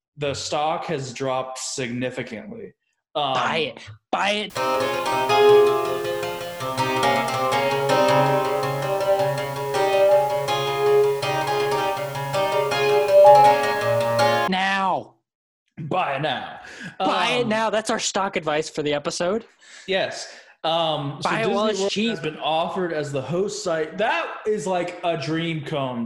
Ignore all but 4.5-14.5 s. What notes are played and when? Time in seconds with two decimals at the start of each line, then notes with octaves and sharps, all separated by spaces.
4.55 C3 C4 D#4
4.74 G#3
4.80 C#4 F4
4.93 F3
5.06 D#4 G4
5.12 C3
5.29 C3 F4 G#4
5.49 C3
5.67 C3
5.85 F3
6.04 F3
6.23 F3
6.41 F3
6.60 C3
6.78 C3 D#4 G4
6.96 C3
7.03 A#3 C#4
7.16 C3
7.28 C4
7.34 C3
7.52 C#3 A#3 C#4
7.71 C#3
7.89 G3 C4 D#4
8.08 C#3
8.26 G3
8.45 C#3
8.63 C#3
8.82 G3
9.00 G3
9.19 C#3
9.38 C#3
9.56 C#3
9.74 G3 D#4 G4
9.93 G3
10.11 C#3
10.30 C#3
10.48 C#3 F4 G#4
10.67 C#3
10.86 C#3
11.04 C#3
11.22 C#3 D#4 G4
11.41 C#3
11.47 F4 G#4
11.60 C#3
11.71 D#4 G4
11.78 G3
11.97 C#3
12.15 C#3
12.33 G3 D#4 G4
12.52 C#3
12.71 C#3 F4 G#4
12.89 G3
13.08 G3
13.26 C#3
13.35 C4
13.44 G#3 A#3 C#4
13.63 G#3
13.81 A#2
14.00 A#2
14.19 G#3 C#4 F4